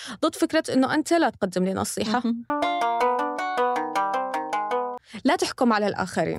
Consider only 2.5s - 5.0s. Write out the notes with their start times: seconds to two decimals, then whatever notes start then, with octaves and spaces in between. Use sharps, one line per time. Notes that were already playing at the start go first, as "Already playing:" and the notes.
Already playing: D4
2.62 F4
2.81 A#3
3.01 B3
3.19 D4
3.38 F#4
3.57 B3
3.76 D#3
3.95 G3
4.14 C4
4.34 D#3
4.53 G#3
4.71 B3